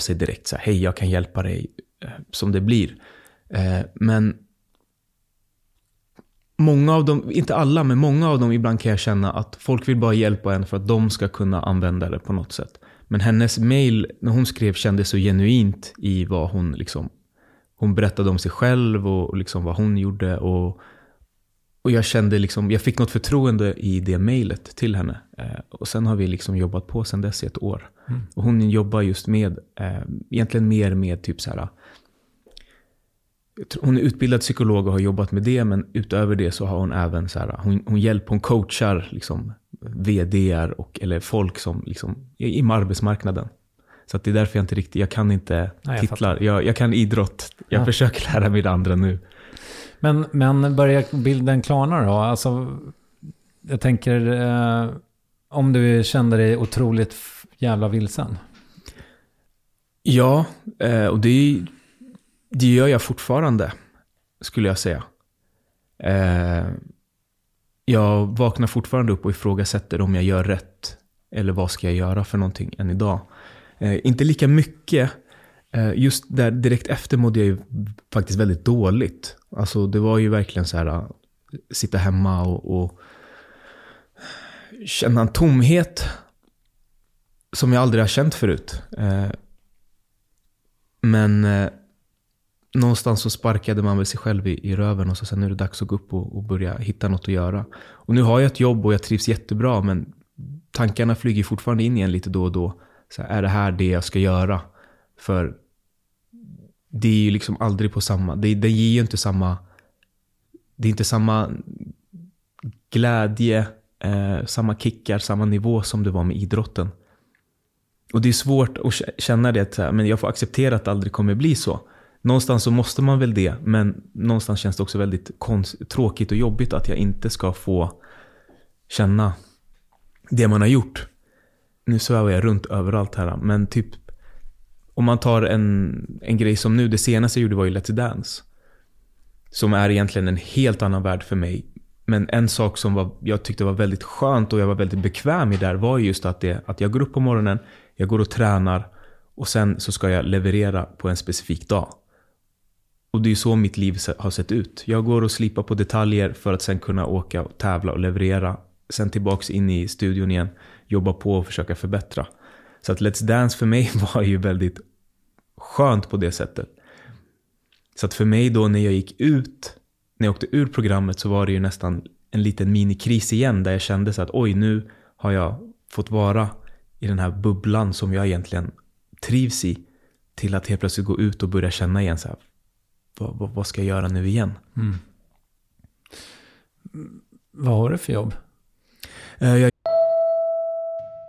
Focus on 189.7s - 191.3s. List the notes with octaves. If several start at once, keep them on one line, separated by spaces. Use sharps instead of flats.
E5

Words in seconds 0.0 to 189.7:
sig direkt. Så här, Hej, jag kan hjälpa dig eh, som det blir. Eh, men många av dem, inte alla, men många av dem ibland kan jag känna att folk vill bara hjälpa en för att de ska kunna använda det på något sätt. Men hennes mail, när hon skrev, kändes så genuint i vad hon liksom... Hon berättade om sig själv och, liksom vad hon gjorde. Och, och jag kände liksom, jag fick något förtroende i det mejlet till henne. Eh, och sen har vi liksom jobbat på sen dess i ett år. Mm. Och hon jobbar just med, eh, egentligen mer med typ så här hon är utbildad psykolog och har jobbat med det, men utöver det så har hon även så här, hon, hon hjälper, hon coachar liksom vdr och, eller folk som liksom, i arbetsmarknaden. Så att det är därför jag inte riktigt, jag kan inte Nej, jag titlar. Jag, jag, kan idrott. Jag ja. försöker lära mig det andra nu. Men, men börjar bilden klarna då? Alltså, jag tänker, eh, om du kände dig otroligt jävla vilsen? Ja, eh, och det det gör jag fortfarande, skulle jag säga. Eh, jag vaknar fortfarande upp och ifrågasätter om jag gör rätt. Eller vad ska jag göra för någonting än idag. Eh, inte lika mycket. Eh, just där direkt efter mådde jag ju faktiskt väldigt dåligt. Alltså det var ju verkligen så här, eh, sitta hemma och, och känna en tomhet som jag aldrig har känt förut. Eh, men eh, någonstans så sparkade man väl sig själv i, i röven och så sen är det dags att gå upp och, och, börja hitta något att göra. Och nu har jag ett jobb och jag trivs jättebra men tankarna flyger fortfarande in igen lite då och då. Så här, är det här det jag ska göra? För det är ju liksom aldrig på samma, det, det ger ju inte samma, det är inte samma glädje, eh, samma kickar, samma nivå som det var med idrotten. Och det är svårt att känna det, men jag får acceptera att det aldrig kommer bli så någonstans så måste man väl det, men någonstans känns det också väldigt tråkigt och jobbigt att jag inte ska få känna det man har gjort. Nu svävar jag runt överallt här, men typ om man tar en, en grej som nu, det senaste jag gjorde var ju Let's Dance. Som är egentligen en helt annan värld för mig. Men en sak som var, jag tyckte var väldigt skönt och jag var väldigt bekväm i där var just att, det, att jag går upp på morgonen, jag går och tränar och sen så ska jag leverera på en specifik dag. Och det är ju så mitt liv har sett ut. Jag går och slipar på detaljer för att sen kunna åka och tävla och leverera. Sen tillbaks in i studion igen, jobba på och försöka förbättra. Så att Let's Dance för mig var ju väldigt skönt på det sättet. Så att för mig då när jag gick ut, när jag åkte ur programmet så var det ju nästan en liten minikris igen där jag kände så att oj nu har jag fått vara i den här bubblan som jag egentligen trivs i. Till att helt plötsligt gå ut och börja känna igen så här, vad, vad, vad ska jag göra nu igen? Mm. Vad har du för jobb? Eh, Jag